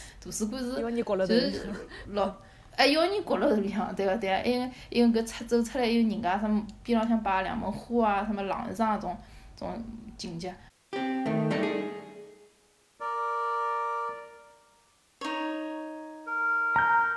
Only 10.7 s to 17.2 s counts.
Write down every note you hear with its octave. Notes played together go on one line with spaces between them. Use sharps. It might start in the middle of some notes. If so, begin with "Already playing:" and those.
C4 G4
D#3 A3
G3 A3 D4 D#4 A4
G#4
A#4 D5
D#4 C#5
A#4
A#5 G6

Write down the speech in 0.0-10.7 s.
图书馆是就是老哎要人角落头里向，对个对个，还有因为搿出走出来有人家什么边浪向摆两盆花啊，什么廊上种种情节，